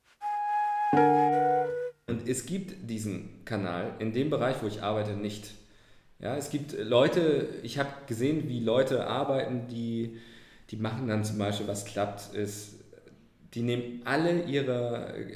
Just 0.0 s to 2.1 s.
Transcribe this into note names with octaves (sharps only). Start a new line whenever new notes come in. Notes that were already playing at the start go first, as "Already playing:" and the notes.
G#5
D3 A#4 F#5
B4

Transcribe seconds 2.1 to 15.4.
Und es gibt diesen Kanal in dem Bereich, wo ich arbeite, nicht. Ja, es gibt Leute, ich habe gesehen, wie Leute arbeiten, die, die machen dann zum Beispiel, was klappt, ist, die nehmen alle ihre